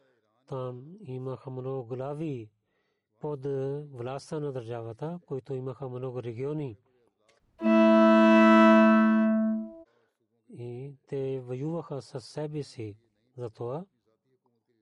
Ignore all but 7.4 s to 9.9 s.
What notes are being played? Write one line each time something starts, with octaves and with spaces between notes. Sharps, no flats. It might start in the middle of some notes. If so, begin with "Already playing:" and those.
A3 E4 E5